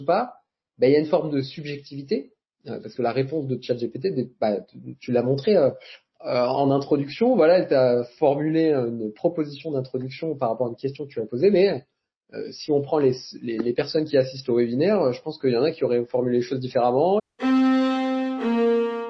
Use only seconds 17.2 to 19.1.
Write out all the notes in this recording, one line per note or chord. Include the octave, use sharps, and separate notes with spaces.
C4
A#3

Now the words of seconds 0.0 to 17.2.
pas? Ben, Il y a une forme de subjectivité, euh, parce que la réponse de ChatGPT, bah, tu l'as montré euh, en introduction, voilà, elle t'a formulé une proposition d'introduction par rapport à une question que tu as posée, mais si on prend les, personnes qui assistent au webinaire, je pense qu'il y en a qui auraient formulé les choses différemment,